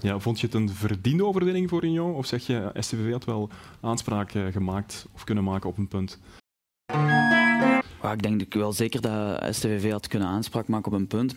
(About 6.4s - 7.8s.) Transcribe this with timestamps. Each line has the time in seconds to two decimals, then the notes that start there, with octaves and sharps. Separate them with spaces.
6.89 A2 D3
7.08 A#3 G#6
7.31 E4
7.60 G3 C4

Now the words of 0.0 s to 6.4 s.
Ja, vond je het een verdiende overwinning voor Union? Of zeg je, STVV had wel aanspraak gemaakt of kunnen maken op een punt?